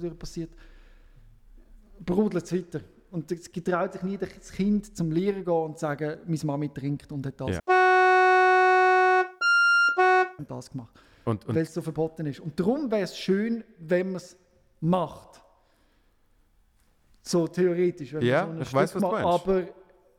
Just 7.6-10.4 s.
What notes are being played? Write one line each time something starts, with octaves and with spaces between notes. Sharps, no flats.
F#4
F6
F#4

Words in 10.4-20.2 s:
und das gemacht. Weil es so verboten ist. Und darum wäre es schön, wenn man es macht. So theoretisch. Ja, so ich Stück weiss, was du meinst. Aber